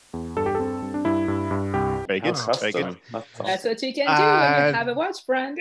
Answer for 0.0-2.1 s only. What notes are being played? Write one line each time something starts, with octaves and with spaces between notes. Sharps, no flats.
E2
G2 A4
G4
C4 A4
G2
D4
G2 E4
G2
G2
C2 G4